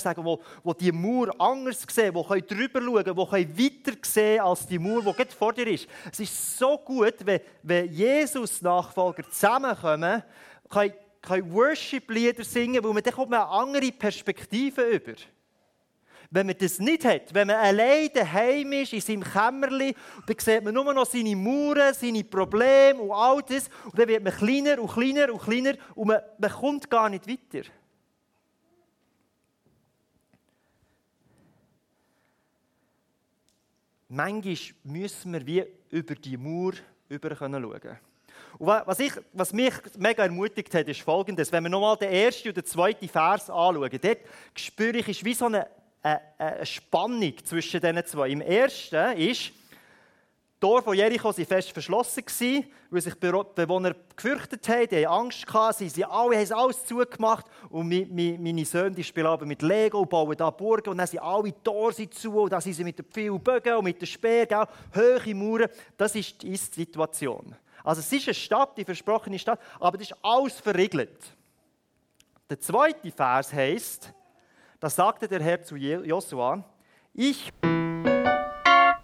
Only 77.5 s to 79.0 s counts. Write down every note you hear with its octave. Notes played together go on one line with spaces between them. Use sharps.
E3
B3 C#5
D5 F#5
C#4 F4 C#5